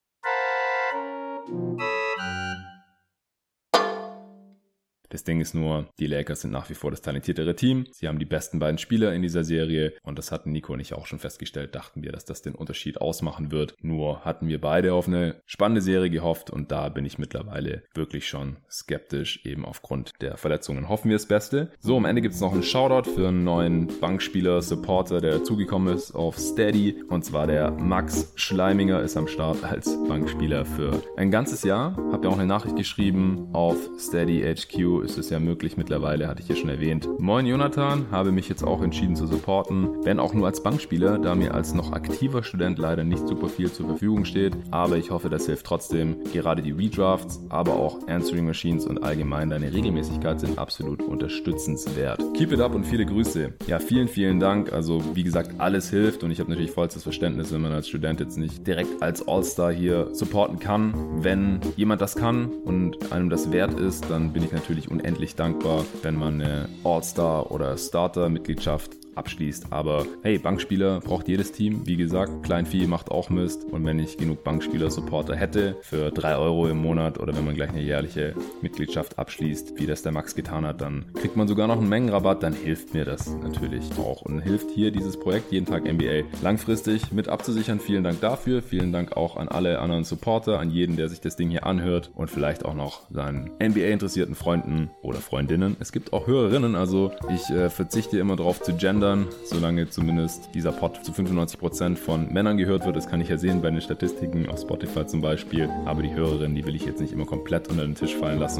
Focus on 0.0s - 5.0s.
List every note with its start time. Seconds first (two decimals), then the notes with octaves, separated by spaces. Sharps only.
0.24 A#4 C5 F5 F#5 A5 B5
0.92 C#4 A#4
1.49 B2 D#3 F3
1.79 A4 C#5 B5 D#6 E6
2.18 F#2 G5 F6 F#6
3.74 G3 A3 F4